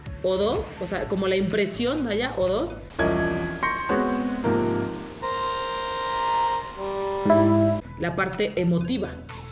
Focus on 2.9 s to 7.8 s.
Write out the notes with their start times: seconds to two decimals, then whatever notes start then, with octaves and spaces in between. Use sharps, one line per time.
2.99 E1 C2 F3 C#4 D#5 G#6
3.63 C6 C#6 G6 A#6 C#7
3.89 G#3 B3 C4 F#4 C5 C#5
4.44 G#2 C3 F3 A#3
5.23 A#4 C5 A#5
6.76 G3
7.26 G#2 E4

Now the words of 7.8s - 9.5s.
la parte emotiva.